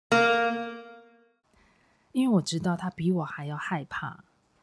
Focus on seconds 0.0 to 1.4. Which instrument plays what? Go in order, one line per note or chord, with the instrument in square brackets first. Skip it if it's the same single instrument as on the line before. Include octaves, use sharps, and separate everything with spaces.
[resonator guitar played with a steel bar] A#3